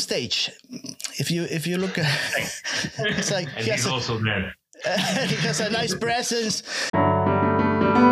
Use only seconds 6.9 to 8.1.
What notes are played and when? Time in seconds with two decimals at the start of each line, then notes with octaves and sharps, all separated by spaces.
6.93 G2 D3 F#3 E4
7.26 G3
7.42 A3
7.59 A3
7.81 G3
7.95 B3